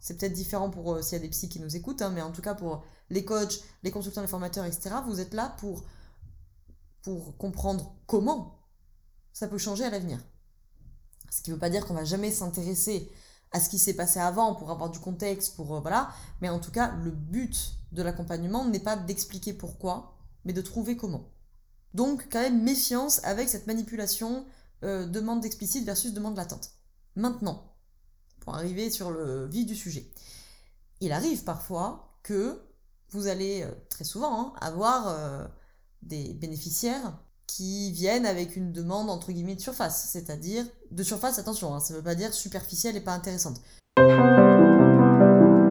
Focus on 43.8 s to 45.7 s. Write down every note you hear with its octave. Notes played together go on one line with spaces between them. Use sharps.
C3 C5
B3
G3
E3
C3
B3
G3
E3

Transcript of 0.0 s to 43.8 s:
C'est peut-être différent pour euh, s'il y a des psys qui nous écoutent, hein, mais en tout cas pour les coachs, les consultants, les formateurs, etc. Vous êtes là pour, pour comprendre comment ça peut changer à l'avenir. Ce qui ne veut pas dire qu'on va jamais s'intéresser à ce qui s'est passé avant pour avoir du contexte, pour euh, voilà. Mais en tout cas, le but de l'accompagnement n'est pas d'expliquer pourquoi, mais de trouver comment. Donc, quand même méfiance avec cette manipulation euh, demande explicite versus demande latente. Maintenant, pour arriver sur le vif du sujet, il arrive parfois que vous allez euh, très souvent hein, avoir des bénéficiaires qui viennent avec une demande entre guillemets de surface, c'est-à-dire de surface, attention, hein, ça veut pas dire superficielle et pas intéressante.